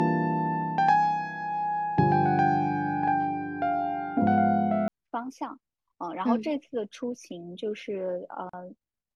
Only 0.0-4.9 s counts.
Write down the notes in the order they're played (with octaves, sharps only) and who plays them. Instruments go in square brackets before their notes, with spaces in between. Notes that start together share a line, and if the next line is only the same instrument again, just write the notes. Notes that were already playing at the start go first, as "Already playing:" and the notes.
Already playing: [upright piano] E3 G3 A#3 D4 F4 [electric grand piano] A5
[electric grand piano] G5
G#5
[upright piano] G2 D3 F3 [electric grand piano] G#5
[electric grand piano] G5
F#5
G5
G#5
G5
F5
[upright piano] G#2 F3 G#3 B3 [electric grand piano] F5
[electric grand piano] F#5
F5
E5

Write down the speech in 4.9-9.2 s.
方向，嗯，然后这次的出行就是呃。